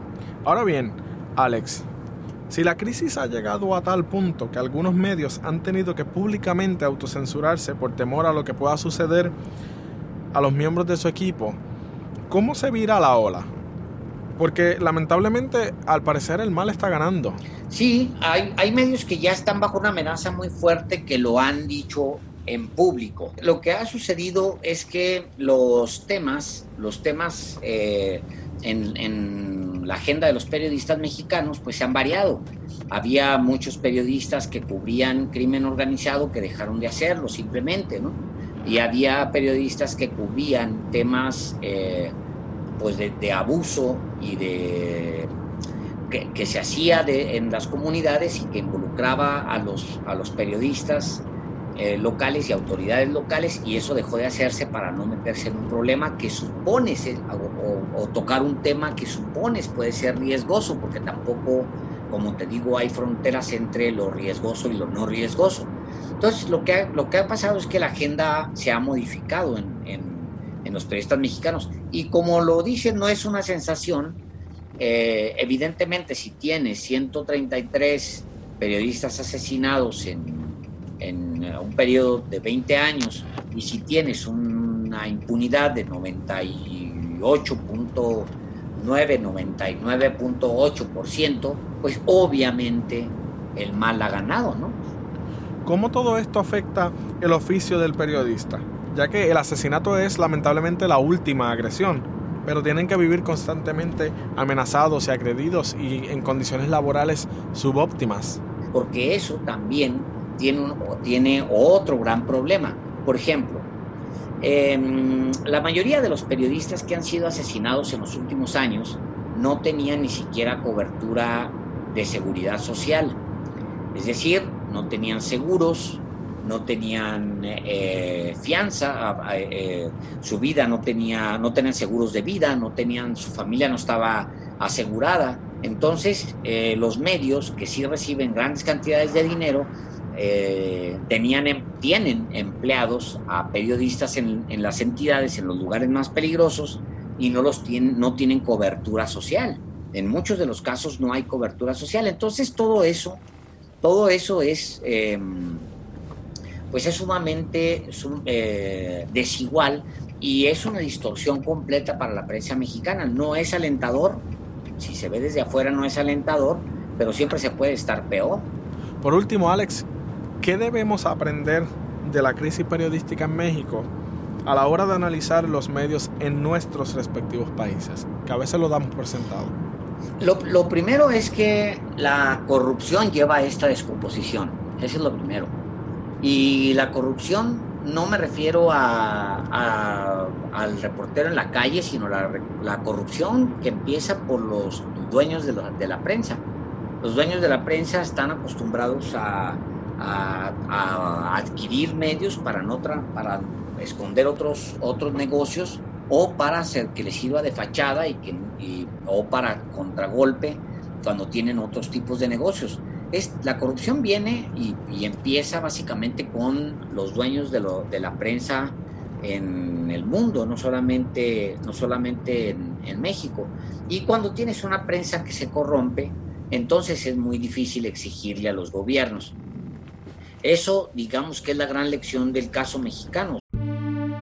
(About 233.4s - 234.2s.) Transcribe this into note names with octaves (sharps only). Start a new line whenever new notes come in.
A2 D4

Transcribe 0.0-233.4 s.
Ahora bien, Alex, si la crisis ha llegado a tal punto que algunos medios han tenido que públicamente autocensurarse por temor a lo que pueda suceder a los miembros de su equipo, ¿Cómo se vira la ola? Porque lamentablemente al parecer el mal está ganando. Sí, hay, hay medios que ya están bajo una amenaza muy fuerte que lo han dicho en público. Lo que ha sucedido es que los temas, los temas eh, en, en, la agenda de los periodistas mexicanos, pues se han variado. Había muchos periodistas que cubrían crimen organizado que dejaron de hacerlo simplemente, ¿no? Y había periodistas que cubrían temas eh, pues de, abuso y de que, se hacía en las comunidades y que involucraba a los, a los periodistas eh, locales y autoridades locales y eso dejó de hacerse para no meterse en un problema que supones o, tocar un tema que supones puede ser riesgoso porque tampoco como te digo hay fronteras entre lo riesgoso y lo no riesgoso entonces lo que ha, lo que ha pasado es que la agenda se ha modificado en, en los periodistas mexicanos. Y como lo dicen, no es una sensación. Eh, evidentemente, si tienes 133 periodistas asesinados en, en un periodo de 20 años y si tienes una impunidad de 98.9, 99.8%, pues obviamente el mal ha ganado, ¿no? ¿Cómo todo esto afecta el oficio del periodista? Ya que el asesinato es lamentablemente la última agresión, pero tienen que vivir constantemente amenazados y agredidos y en condiciones laborales subóptimas. Porque eso también tiene, tiene otro gran problema. Por ejemplo, em, la mayoría de los periodistas que han sido asesinados en los últimos años no tenían ni siquiera cobertura de seguridad social. Es decir, no tenían seguros, no tenían eh, fianza, eh, su vida no tenía, no tenían seguros de vida, no tenían, su familia no estaba asegurada. Entonces, eh, los medios que sí reciben grandes cantidades de dinero tenían, em, tienen empleados a periodistas en, en, las entidades, en los lugares más peligrosos, y no, los tienen, no tienen cobertura social. En muchos de los casos no hay cobertura social. Entonces, todo eso, todo eso es em, pues es sumamente eh, desigual y es una distorsión completa para la prensa mexicana. No es alentador, si se ve desde afuera no es alentador, pero siempre se puede estar peor. Por último, Alex, ¿qué debemos aprender de la crisis periodística en México a la hora de analizar los medios en nuestros respectivos países? Que a veces lo damos por sentado. Lo, lo primero es que la corrupción lleva a esta descomposición. Eso es lo primero y la corrupción no me refiero a, al reportero en la calle, sino la, la corrupción que empieza por los dueños de, de, la prensa. Los dueños de la prensa están acostumbrados a, a adquirir medios para, no para esconder otros, otros negocios o para hacer que les sirva de fachada y que, o para contragolpe cuando tienen otros tipos de negocios la corrupción viene y, empieza básicamente con los dueños de, lo, de, la prensa en el mundo, no solamente, no solamente en, en México. Y cuando tienes una prensa que se corrompe, entonces es muy difícil exigirle a los gobiernos. Eso, digamos que es la gran lección del caso mexicano.